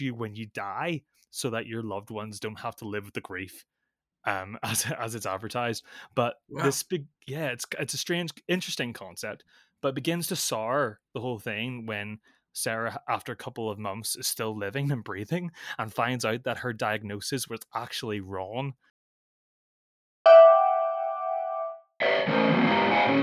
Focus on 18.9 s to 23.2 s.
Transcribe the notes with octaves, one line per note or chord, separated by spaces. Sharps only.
E5 F#5 G5 D6
B4 C#5 E5
E3 A3 C#4 A#4 C5
E3 F#3 A#3 C4
G#2 B3 E4 G4 F5 A#5
G4 C5 F5 F#5 G#5
A#2 C#4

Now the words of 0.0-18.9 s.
you when you die so that your loved ones don't have to live with the grief um as as it's advertised but Wow. this big yeah it's it's a strange interesting concept but begins to sour the whole thing when sarah after a couple of months is still living and breathing and finds out that her diagnosis was actually wrong